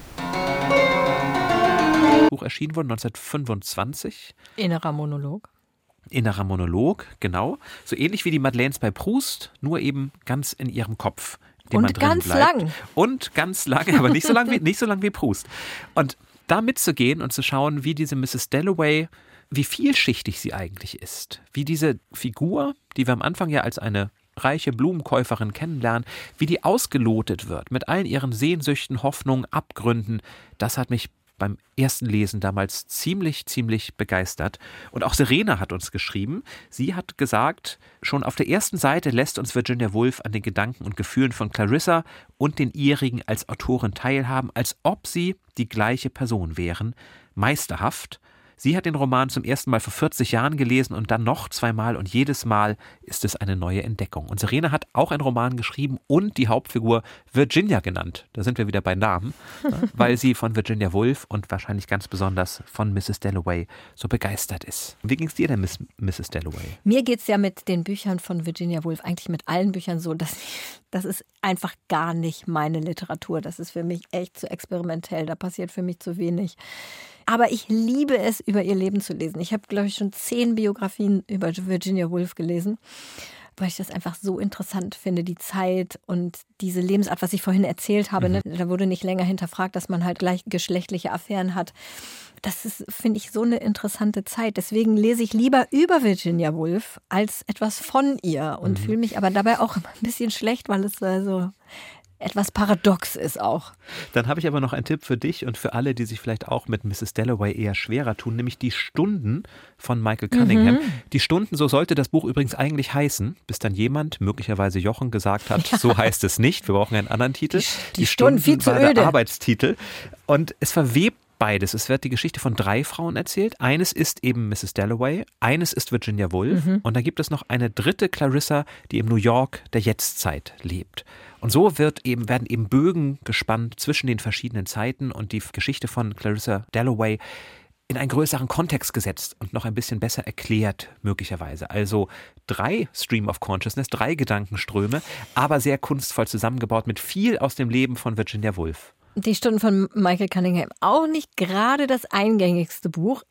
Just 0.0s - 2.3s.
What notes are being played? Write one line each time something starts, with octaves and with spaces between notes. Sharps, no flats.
F2
F#3
C#3
F2
C#5
F2 C5
F#3
C#3
F2
A#2 F#4
A3 F4
F3 F#4
A#2 D#4
A#2 D#4
D4
A3 D#4